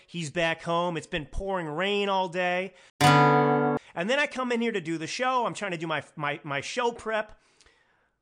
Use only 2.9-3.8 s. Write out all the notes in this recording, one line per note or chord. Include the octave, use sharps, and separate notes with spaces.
D3 B3 C#4